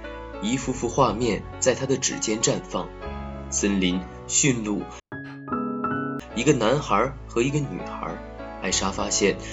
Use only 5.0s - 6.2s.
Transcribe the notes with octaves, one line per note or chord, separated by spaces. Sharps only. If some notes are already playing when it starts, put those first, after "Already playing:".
C#3 G#6
D#6
G#3 B3 E6
E6
C#3 F#6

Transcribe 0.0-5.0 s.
一幅幅画面在他的指尖绽放：森林、驯鹿、